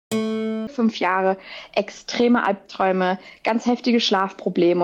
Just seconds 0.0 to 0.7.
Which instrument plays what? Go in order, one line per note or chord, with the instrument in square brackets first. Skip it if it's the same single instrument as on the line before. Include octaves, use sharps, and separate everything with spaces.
[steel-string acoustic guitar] A3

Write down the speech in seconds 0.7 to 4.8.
fünf Jahre, extreme Albträume, ganz heftige Schlafprobleme